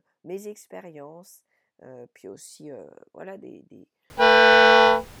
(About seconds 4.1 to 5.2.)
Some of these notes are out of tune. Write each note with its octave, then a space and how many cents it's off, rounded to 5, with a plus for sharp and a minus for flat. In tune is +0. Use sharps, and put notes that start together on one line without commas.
A3 +30 B4 +0 G5 +35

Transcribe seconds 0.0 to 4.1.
mes expériences, puis aussi voilà des,